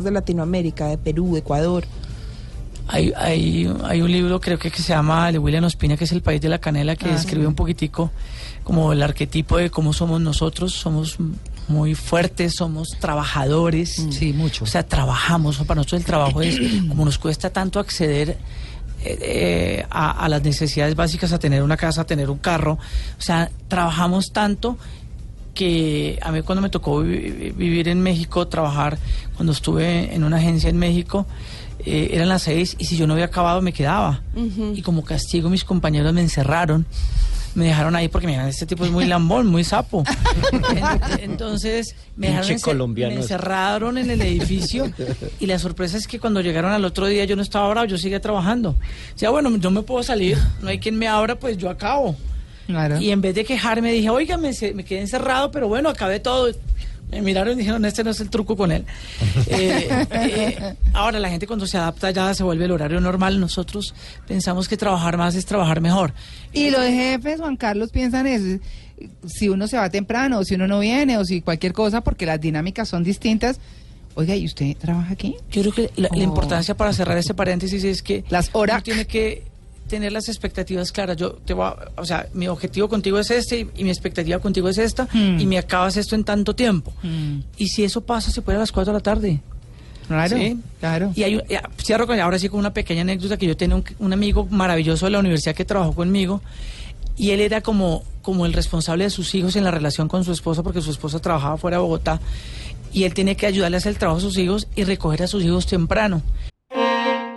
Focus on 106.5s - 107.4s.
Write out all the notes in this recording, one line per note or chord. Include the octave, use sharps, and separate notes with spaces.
A#3 C4